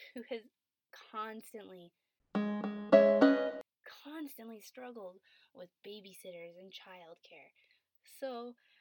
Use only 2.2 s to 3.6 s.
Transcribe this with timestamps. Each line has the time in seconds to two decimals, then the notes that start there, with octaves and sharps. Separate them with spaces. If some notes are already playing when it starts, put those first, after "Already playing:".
2.35 G#3
2.64 G#3
2.92 G#3 C#5 E5
3.21 C#4 B4 D#5